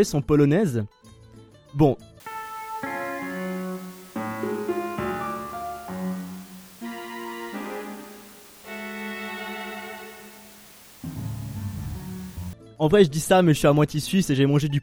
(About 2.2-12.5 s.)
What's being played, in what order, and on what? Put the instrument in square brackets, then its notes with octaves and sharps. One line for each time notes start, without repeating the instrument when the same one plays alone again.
[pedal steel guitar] A4
C#4 F4
F#3
[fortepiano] A2
G#3
F4
D2
D6
F5
F#2
[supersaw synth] A#3 F4 A#5 B5 B6
G#3 C4 D4 G4 G#4
[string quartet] G#3 F#4 A4 E5 F#5
[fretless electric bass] D#3 E3 G#3 C4
D1 A2 C#3 G#3
G2 A3
D#1 A1 G#2 D3
F#3
F2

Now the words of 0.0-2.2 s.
sont polonaises? Bon,